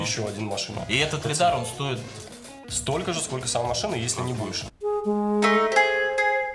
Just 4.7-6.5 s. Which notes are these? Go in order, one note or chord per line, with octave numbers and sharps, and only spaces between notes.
G#4
G#3
A3 D#4
G4 G#4 C5
G#4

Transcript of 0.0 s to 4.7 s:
еще один машина. И этот лидар, он стоит... Столько же, сколько сама машина, если не больше.